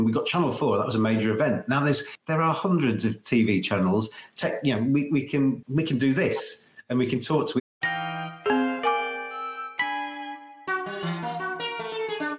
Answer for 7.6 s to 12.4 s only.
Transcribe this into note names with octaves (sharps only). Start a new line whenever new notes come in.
E3 D#4 F5 G5 A#6
C4 G#4 C5 F5
A#4 D5 G5 G#5 D6
E6
D4 G#5 B5 B6
F#4
G3
E3
A#3
F#4
A#4
A3
A4
G#4
D4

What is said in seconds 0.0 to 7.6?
We got Channel Four; that was a major event. Now there's there are hundreds of TV channels. Tech, you know, we, we can we can do this, and we can talk to